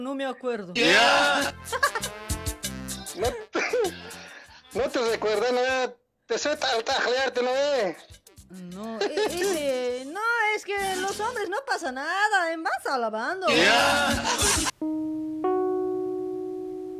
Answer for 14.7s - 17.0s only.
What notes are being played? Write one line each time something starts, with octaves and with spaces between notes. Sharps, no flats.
D#4
F#4